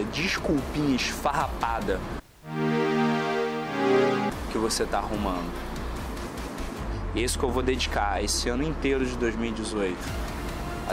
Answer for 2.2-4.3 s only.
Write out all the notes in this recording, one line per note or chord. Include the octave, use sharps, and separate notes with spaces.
D#3 A#3 G4
B2 G#3 C#4 G4 G#4